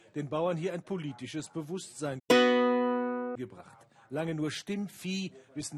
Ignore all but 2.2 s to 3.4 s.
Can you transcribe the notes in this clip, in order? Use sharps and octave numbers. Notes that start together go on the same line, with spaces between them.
B3 F#4 B4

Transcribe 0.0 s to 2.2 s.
den Bauern hier ein politisches Bewusstsein